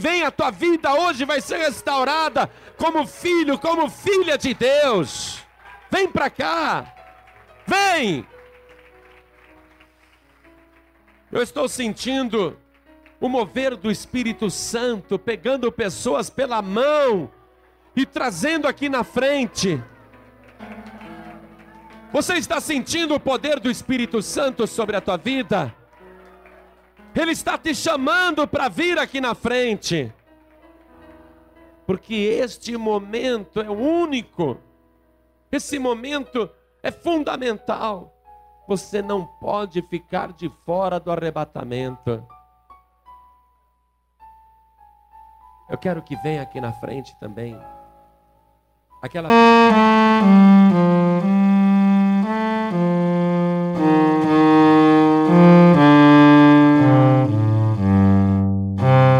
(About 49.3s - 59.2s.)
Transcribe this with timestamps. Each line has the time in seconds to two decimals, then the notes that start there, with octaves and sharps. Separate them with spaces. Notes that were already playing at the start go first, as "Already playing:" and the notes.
Already playing: A#3
49.74 A3
50.25 G3
50.75 F3
51.26 G3
52.26 A3
52.76 F3
53.77 D#3
54.28 D#3
55.29 F3
55.78 D3
56.79 C3
57.29 A2
57.80 G2
58.81 C3